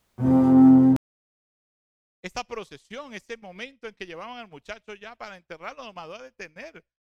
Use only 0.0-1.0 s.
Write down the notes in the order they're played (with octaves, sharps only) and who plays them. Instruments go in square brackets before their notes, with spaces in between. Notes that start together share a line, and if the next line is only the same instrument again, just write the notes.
[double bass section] F2 C3 [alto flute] C4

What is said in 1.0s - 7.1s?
esta procesión, ese momento en que llevaban al muchacho ya para enterrarlo, lo mandó a detener.